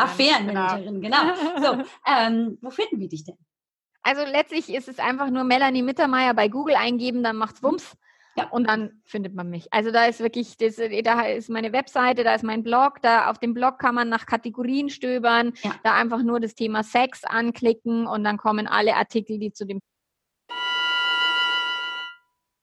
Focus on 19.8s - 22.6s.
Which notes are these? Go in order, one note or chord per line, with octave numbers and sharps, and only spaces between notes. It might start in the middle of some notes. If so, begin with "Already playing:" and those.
B5 F6